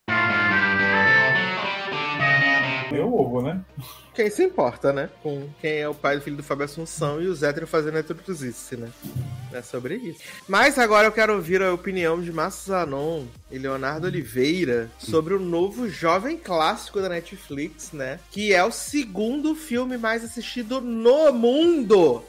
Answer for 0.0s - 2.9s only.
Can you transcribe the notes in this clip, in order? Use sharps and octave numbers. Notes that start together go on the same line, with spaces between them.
A2 F4
G#2
G2 G4
G2
A4
C3
F#3
G#3
G3
D3
C#3 D#5
C#3
C3